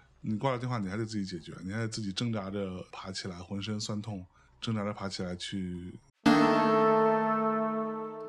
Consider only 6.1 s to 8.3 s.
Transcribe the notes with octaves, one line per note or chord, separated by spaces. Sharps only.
D#3 A3 A#3 D4 A4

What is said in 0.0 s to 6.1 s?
你挂了电话，你还得自己解决，你还得自己挣扎着爬起来，浑身酸痛，挣扎着爬起来去